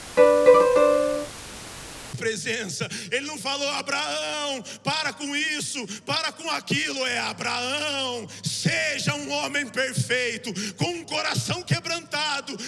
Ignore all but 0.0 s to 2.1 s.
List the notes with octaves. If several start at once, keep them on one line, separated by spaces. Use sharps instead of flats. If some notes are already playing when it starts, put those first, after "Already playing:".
D4 B4
B4 C5
D5
C5
D4 C5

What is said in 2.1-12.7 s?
presença. Ele não falou, Abraão, para com com isso, para com aquilo, é Abraão, seja um homem perfeito, com um coração quebrantado,